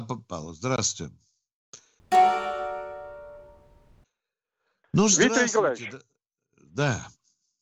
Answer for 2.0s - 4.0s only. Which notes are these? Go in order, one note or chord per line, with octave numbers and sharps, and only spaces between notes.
F#4 A4 A#4 D5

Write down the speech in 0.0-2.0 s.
попало. Здравствуйте.